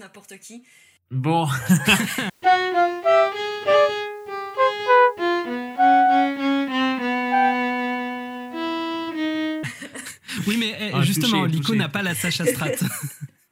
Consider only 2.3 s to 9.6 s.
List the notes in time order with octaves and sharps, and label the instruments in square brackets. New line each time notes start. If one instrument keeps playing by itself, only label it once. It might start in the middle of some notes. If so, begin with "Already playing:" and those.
[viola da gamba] F#4 [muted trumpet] F#5
[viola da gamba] F4 [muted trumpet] F5
[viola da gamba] G4 [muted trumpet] E5
[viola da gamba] G#4
[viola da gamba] G#4 [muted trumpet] D5
[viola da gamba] G4
[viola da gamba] G#4 [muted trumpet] C5
[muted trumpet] B4
[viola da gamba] F4
B3
[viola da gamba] C#4 [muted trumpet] F#5
[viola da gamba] C#4
C#4
C4
B3
[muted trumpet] G5
[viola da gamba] E4
D#4